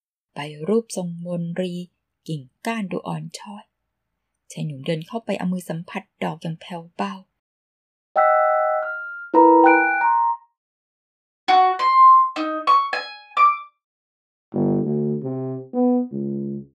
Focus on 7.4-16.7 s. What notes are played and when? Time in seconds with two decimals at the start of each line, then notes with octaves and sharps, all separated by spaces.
8.16 D#5 F#5 G5 E6 F#6 B6
8.83 F6
9.34 E4 A#4 B4 A#5 B5
9.64 G5 G#5 F#6 D7
10.01 A#5 C6
11.48 F#4
11.79 C6
12.36 D#4
12.67 C#6
12.93 G#5
13.37 D6
14.53 G1
14.84 D2
15.23 C3
15.73 B3
16.11 C#2